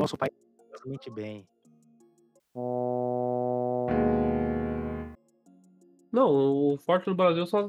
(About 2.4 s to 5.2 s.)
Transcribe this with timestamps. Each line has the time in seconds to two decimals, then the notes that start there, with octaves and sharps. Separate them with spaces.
2.57 B2
3.88 D#2 G#3